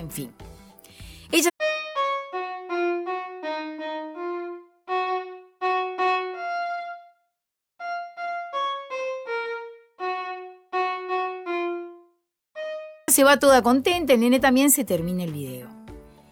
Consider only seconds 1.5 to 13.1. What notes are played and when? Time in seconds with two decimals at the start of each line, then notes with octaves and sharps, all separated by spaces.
1.60 D#5
1.96 C#5
2.33 F#4
2.70 F4
3.06 F#4
3.43 D#4
3.79 D#4
4.15 F4
4.88 F#4
5.62 F#4
5.98 F#4
6.35 F5
7.80 F5
8.17 F5
8.53 C#5
8.91 C5
9.26 A#4
10.00 F#4
10.73 F#4
11.09 F#4
11.46 F4
12.56 D#5